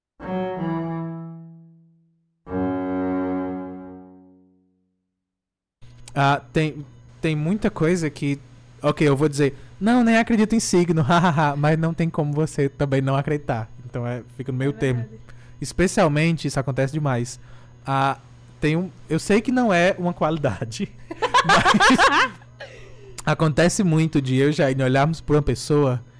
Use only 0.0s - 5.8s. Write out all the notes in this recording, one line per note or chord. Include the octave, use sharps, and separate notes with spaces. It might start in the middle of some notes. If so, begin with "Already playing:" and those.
F#3
E3
F#2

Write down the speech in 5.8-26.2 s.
Ah, tem, tem muita coisa que. Ok, eu vou dizer, não, nem acredito em signo, hahaha, mas não tem como você também não acreditar. Então é, fica no meio termo. verdade. Especialmente, isso acontece demais. Ah, tem um, eu sei que não é uma qualidade, mas acontece muito de eu e Jaine olharmos por uma pessoa